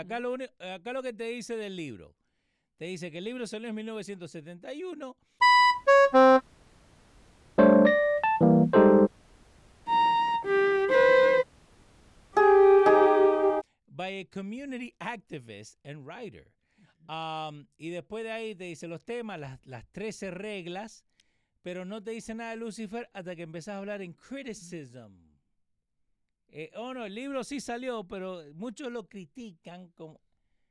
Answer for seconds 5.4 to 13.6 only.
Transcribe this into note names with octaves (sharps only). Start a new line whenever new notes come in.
B5
C#5
C4
G3 A3 D4 C5 C#5
D5 A#6
A5
E3 G3 A#3
G3 G#3 D#4 G4 A4 C5
A#5
G4
B4 C5
G4 G#4
D#4 G#4